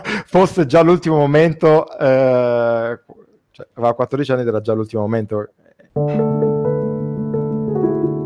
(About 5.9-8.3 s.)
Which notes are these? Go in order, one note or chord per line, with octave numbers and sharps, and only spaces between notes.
D3 A4
A3
A4
D3
A4
A3
D3 B4
A3
D3
A3
D3 A4
A3
D3 G#4
F#4
E4
A3 F#4
D3 E4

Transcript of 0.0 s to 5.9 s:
fosse già l'ultimo momento eh, cioè, aveva 14 anni ed era già l'ultimo momento.